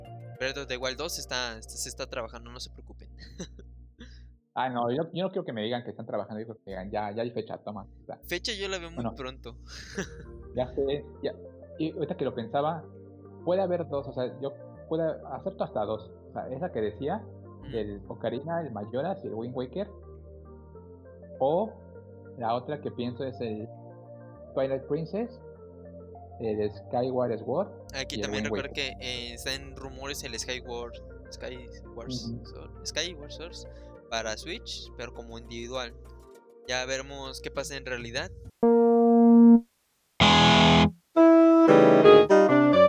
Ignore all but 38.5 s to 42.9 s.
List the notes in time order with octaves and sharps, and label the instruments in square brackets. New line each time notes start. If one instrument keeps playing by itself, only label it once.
[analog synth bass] A#3
[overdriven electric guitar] E2 G#3
[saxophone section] E4
C#3 E3 G3 A3 D#4
D2 A#2 D#3 G#4
G3 D#4 F4
C3 D4
F#2 C#5 D5